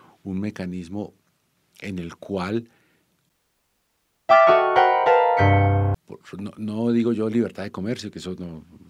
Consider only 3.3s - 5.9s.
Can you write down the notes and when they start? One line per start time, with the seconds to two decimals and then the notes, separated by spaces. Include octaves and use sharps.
4.29 E5 G5 D6 F6 A6 B6
4.46 F#4 A4 D#5 C#6 F6
4.76 A#4 C5 F#5 G5 B5
5.06 A#4 B4 F5 A5 B5
5.37 C2 G2 G6 B6 C#7